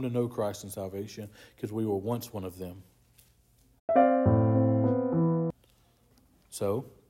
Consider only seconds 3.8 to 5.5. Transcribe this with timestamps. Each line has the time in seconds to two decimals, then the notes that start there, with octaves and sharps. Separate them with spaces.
3.89 E5
3.95 C4 D5 F5
4.25 A2
4.55 C4
4.84 B3
5.12 E3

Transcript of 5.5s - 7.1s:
So,